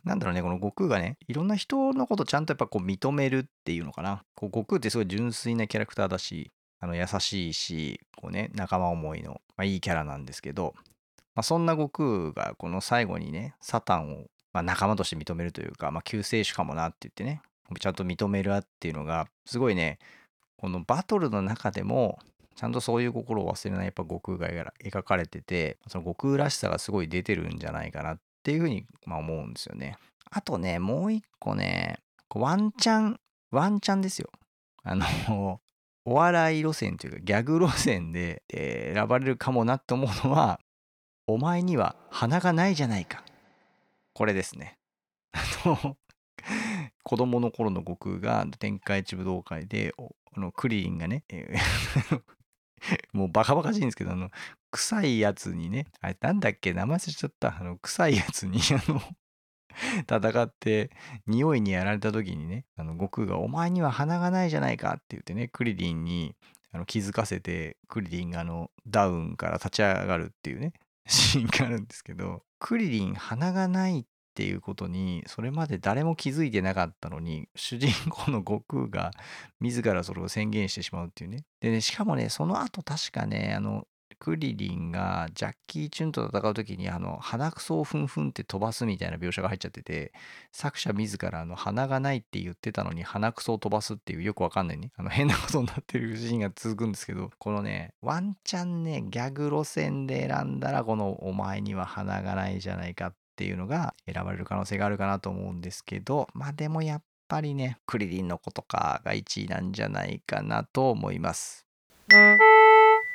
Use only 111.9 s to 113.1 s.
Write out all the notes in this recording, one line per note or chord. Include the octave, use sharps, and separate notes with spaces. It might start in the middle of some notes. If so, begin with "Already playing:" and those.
G#3 B6
A4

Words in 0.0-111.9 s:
なんだろうね、この悟空がね、いろんな人のことちゃんとやっぱこう認めるっていうのかな。こう悟空ってすごい純粋なキャラクターだし、あの優しいし、こうね、仲間思いの、まあ、いいキャラなんですけど、まあ、そんな悟空がこの最後にね、サタンを、まあ、仲間として認めるというか、まあ、救世主かもなって言ってね、ちゃんと認めるっていうのが、すごいね、このバトルの中でも、ちゃんとそういう心を忘れないやっぱ悟空が描かれてて、その悟空らしさがすごい出てるんじゃないかなっていうふうに、まあ、思うんですよね。あとね、もう一個ね、ワンチャン、ワンチャンですよ。あの、お笑い路線というかギャグ路線で、えー選ばれるかもなって思うのは、お前には鼻がないじゃないか。これですね。あの、子供の頃の悟空が天下一武道会で、あのクリリンがね、もうバカバカしいんですけど、あの、臭いやつにね、あれなんだっけ、名前忘れちゃった。あの、臭いやつに、あの、戦って、匂いにやられた時にね、あの、悟空が、お前には鼻がないじゃないかって言ってね、クリリンにあの気づかせて、クリリンがあの、ダウンから立ち上がるっていうね、シーンがあるんですけど、クリリン鼻がないていうことに、それまで誰も気づいてなかったのに、主人公の悟空が自らそれを宣言してしまうっていうね。でね、しかもね、その後確かね、あの、クリリンがジャッキー・チュンと戦う時にあの鼻くそをふんふんって飛ばすみたいな描写が入っちゃってて 作者自らあの鼻がないって言ってたのに鼻くそを飛ばすっていうよくわかんないねあの変なことになってるシーンが続くんですけどこのねワンチャンねギャグ路線で選んだらこのお前には鼻がないじゃないかっていうのが選ばれる可能性があるかなと思うんですけどまあでもやっぱりねクリリンの子とかが1位なんじゃないかなと思います。